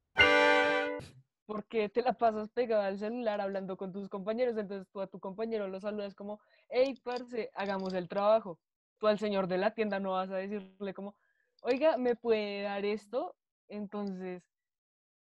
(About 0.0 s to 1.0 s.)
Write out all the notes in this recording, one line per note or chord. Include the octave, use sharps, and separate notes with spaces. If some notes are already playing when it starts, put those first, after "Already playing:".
D4 A4 B4 D5 G5 F#6 C7 F7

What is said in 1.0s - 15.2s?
porque te la pasas pegada al celular hablando con tus compañeros, entonces tú a tu compañero lo saludas como, hey, parce, hagamos el trabajo. Tú al señor de la tienda no vas a decirle como, oiga, ¿me puede dar esto? Entonces,